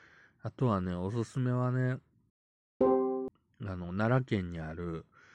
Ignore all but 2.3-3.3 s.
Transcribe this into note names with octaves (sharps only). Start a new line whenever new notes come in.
C4 G4 C5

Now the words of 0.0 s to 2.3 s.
あとはね、おすすめはね、